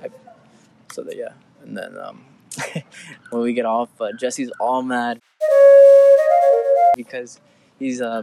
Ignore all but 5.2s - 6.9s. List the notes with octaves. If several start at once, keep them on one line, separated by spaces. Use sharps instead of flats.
D#5
C#5
D#5
F5
C#5
A#4
C#5
F5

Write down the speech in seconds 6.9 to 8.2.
because he's uh,